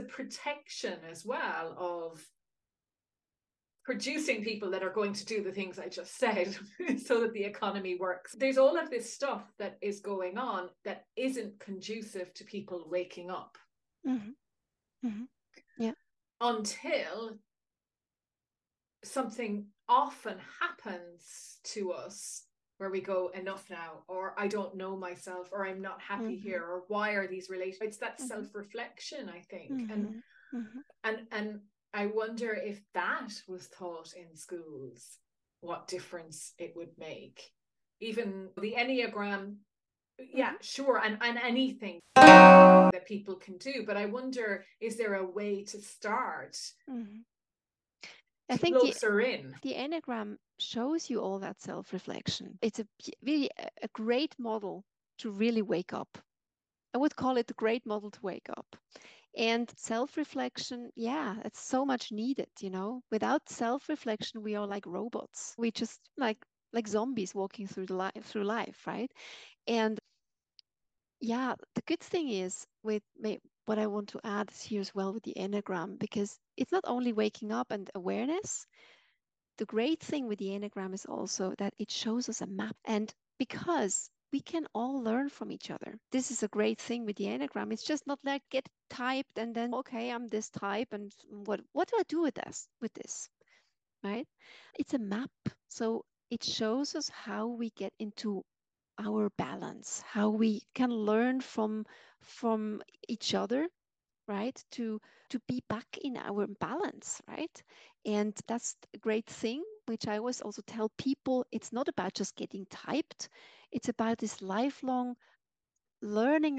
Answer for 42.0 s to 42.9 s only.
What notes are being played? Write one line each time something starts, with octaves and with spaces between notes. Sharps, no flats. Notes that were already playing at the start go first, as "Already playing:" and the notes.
C4
D#4
F#3